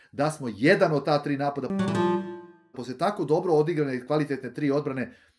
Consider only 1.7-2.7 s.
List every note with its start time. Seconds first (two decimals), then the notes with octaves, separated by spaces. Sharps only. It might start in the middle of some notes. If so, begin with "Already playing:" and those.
Already playing: G3
1.79 F#3
1.88 E3
1.95 F3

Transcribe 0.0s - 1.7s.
da smo jedan od ta tri napada.